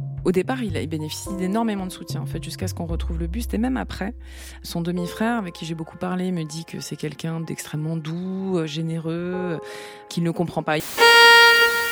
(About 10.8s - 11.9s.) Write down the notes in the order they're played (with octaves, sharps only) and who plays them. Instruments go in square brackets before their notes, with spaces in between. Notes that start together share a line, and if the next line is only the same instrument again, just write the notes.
[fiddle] A#4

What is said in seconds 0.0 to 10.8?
Au départ, il, bénéficie d'énormément de soutien, en fait, jusqu'à ce qu'on retrouve le buste. Et même après, son demi-frère, avec qui j'ai beaucoup parlé, me dit que c'est quelqu'un d'extrêmement doux, euh, généreux, qu'il ne comprend pas.